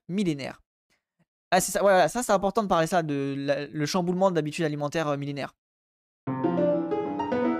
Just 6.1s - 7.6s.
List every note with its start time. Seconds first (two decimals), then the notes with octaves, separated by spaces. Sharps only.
6.27 C3
6.44 F3
6.57 D4
6.71 E3
6.91 G#4
7.05 G2
7.19 A#5
7.32 B3
7.45 E4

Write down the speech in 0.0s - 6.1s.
millénaires. Ah, ça, c'est important de parler ça, le chamboulement d'habitudes alimentaires euh, millénaires.